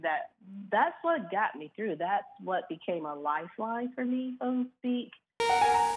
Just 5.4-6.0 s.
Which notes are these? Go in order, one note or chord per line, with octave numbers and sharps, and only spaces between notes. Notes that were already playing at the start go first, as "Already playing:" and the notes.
Already playing: A#4
F#5
G#5
A#5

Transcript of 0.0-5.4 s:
That that's what got me through. That's what became a lifeline for me, so to speak,